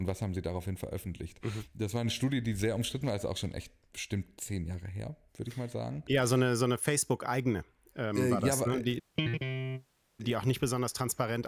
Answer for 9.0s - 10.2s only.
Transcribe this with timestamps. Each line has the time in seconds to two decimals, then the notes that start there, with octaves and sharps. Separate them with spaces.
9.18 D#3
9.26 A#2
9.33 D#3
9.41 C3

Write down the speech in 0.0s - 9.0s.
und was haben sie daraufhin veröffentlicht. Mhm. Das war eine Studie, die sehr umstritten war, also auch schon echt bestimmt zehn Jahre her, würde ich mal sagen. Ja, so eine, so eine Facebook-eigene. Ähm, äh, war das, ja, ne? die,